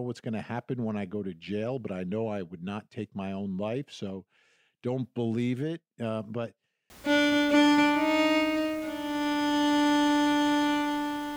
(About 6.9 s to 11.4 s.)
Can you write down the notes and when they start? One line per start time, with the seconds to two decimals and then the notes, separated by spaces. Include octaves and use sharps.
7.06 D4
7.51 D4
7.97 D#4
8.87 D4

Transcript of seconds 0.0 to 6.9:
what's going to happen when I go to jail, but I know I would not take my own life, so don't believe it. Uh, but